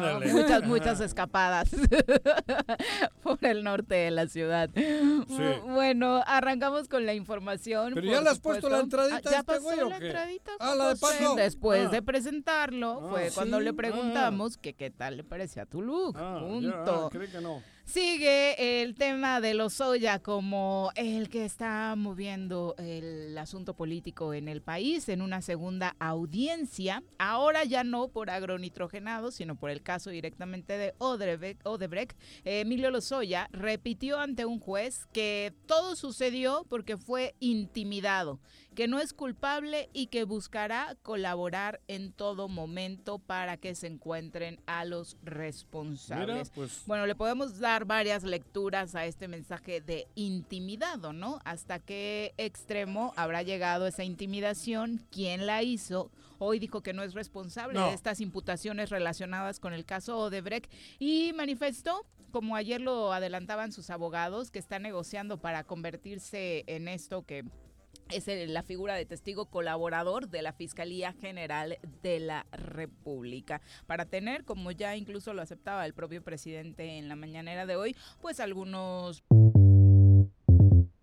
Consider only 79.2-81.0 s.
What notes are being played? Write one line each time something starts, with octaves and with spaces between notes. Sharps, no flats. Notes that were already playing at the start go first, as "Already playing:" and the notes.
A2
G2
F2
G2
F2